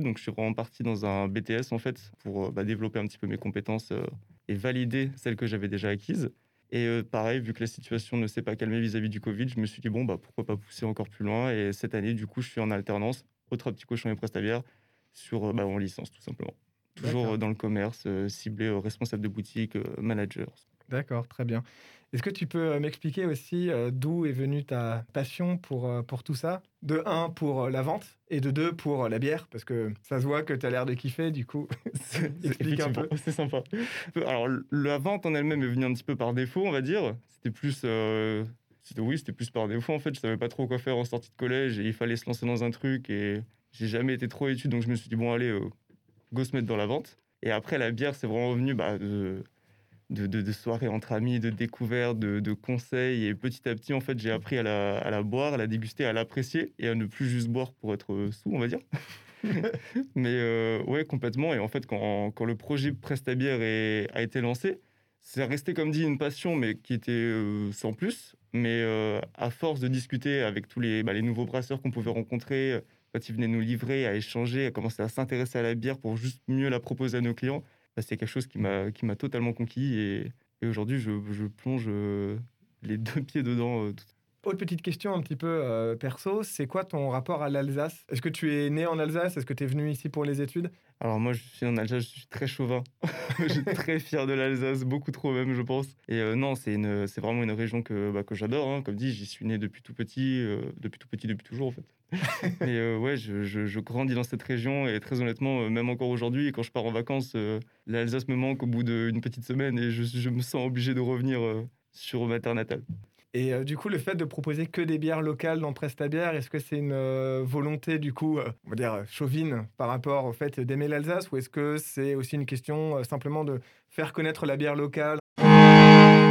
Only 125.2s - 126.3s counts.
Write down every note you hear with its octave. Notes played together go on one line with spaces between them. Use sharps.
D#3 G#3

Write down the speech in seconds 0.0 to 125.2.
Donc, je suis vraiment parti dans un BTS, en fait, pour bah, développer un petit peu mes compétences et valider celles que j'avais déjà acquises. Et euh, pareil, vu que la situation ne s'est pas calmée vis-à-vis du Covid, je me suis dit, bon, bah, pourquoi pas pousser encore plus loin. Et cette année, du coup, je suis en alternance au Trois Petits Cochons et Prestabière sur, euh, bah, en licence, tout simplement. Toujours euh, dans le commerce, ciblé responsable de boutique, manager. D'accord, très bien. Est-ce que tu peux euh, m'expliquer aussi euh, d'où est venue ta passion pour, euh, pour tout ça? De un, pour euh, la vente, et de deux, pour euh, la bière, parce que ça se voit que tu as l'air de kiffer, du coup. Explique un peu. C'est sympa. Alors, la vente en elle-même est venue un petit peu par défaut, on va dire. C'était plus. euh, c'était- oui, c'était plus par défaut en fait. Je savais pas trop quoi faire en sortie de collège et il fallait se lancer dans un truc. Et j'ai jamais été trop étude, donc je me suis dit, bon, allez, go se mettre dans la vente. Et après, la bière, c'est vraiment venu bah, de, de, soirées entre amis, de découvertes, de, conseils. Et petit à petit, en fait, j'ai appris à la, boire, à la déguster, à l'apprécier et à ne plus juste boire pour être sous, on va dire. Mais euh, ouais, complètement. Et en fait, quand, quand le projet Presta Bière a été lancé, c'est resté, comme dit, une passion, mais qui était euh, sans plus. Mais euh, à force de discuter avec tous les, bah, les nouveaux brasseurs qu'on pouvait rencontrer, quand ils venaient nous livrer, à échanger, à commencer à s'intéresser à la bière pour juste mieux la proposer à nos clients, c'est quelque chose qui m'a totalement conquis et, aujourd'hui je, je, plonge euh, les deux pieds dedans. Euh, autre petite question un petit peu euh, perso, c'est quoi ton rapport à l'Alsace? Est-ce que tu es né en Alsace? Est-ce que tu es venu ici pour les études? Alors moi je suis en Alsace, je suis très chauvin. je suis très fier de l'Alsace, beaucoup trop même je pense. Et non, c'est vraiment une région que, bah, que j'adore. Hein. Comme dit, j'y suis né depuis tout petit, depuis tout petit, depuis toujours en fait. et euh, ouais, je, je, grandis dans cette région et très honnêtement, euh, même encore aujourd'hui, quand je pars en vacances, euh, l'Alsace me manque au bout d'une petite semaine et je, je, me sens obligé de revenir sur ma terre natale. Et du coup, le fait de proposer que des bières locales dans Presta Bière, est-ce que c'est une volonté, du coup, on va dire, chauvine par rapport au fait d'aimer l'Alsace ou est-ce que c'est aussi une question simplement de faire connaître la bière locale,